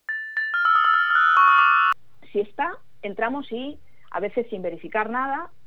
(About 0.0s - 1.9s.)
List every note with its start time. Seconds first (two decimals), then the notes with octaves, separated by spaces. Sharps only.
0.09 A6
0.37 A6
0.54 F6
0.65 E6
0.75 D#6
0.85 E6
0.94 F6
1.10 F6
1.15 F#6
1.37 C#6
1.48 D#6
1.58 D6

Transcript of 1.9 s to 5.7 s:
si está, entramos y a veces sin verificar nada